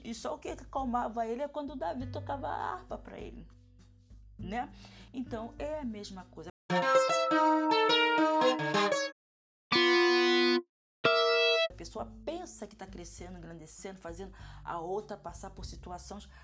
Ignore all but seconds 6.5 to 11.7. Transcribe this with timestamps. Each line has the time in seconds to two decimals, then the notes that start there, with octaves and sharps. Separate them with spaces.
6.70 F3
6.82 C4
6.95 C5
7.09 E5
7.31 D#4
7.71 A4
7.89 A#4
8.18 D#4
8.41 B3
8.59 D3
8.74 G3
8.92 C#5
9.72 B3 F4 D6
11.05 A#4 E5 D6 F6